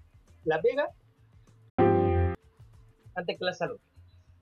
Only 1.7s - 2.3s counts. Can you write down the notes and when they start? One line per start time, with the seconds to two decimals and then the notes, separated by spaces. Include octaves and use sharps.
1.78 G#2 F3 C4 G4
1.94 G2
2.09 F2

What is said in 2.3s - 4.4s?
antes que la salud.